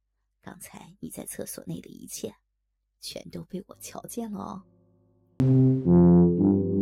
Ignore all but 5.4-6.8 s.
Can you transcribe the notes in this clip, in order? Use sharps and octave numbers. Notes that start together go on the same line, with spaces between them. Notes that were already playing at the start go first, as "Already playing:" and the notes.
Already playing: C3
F2
G2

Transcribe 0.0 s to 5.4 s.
刚才你在厕所内的一切，全都被我瞧见了哦。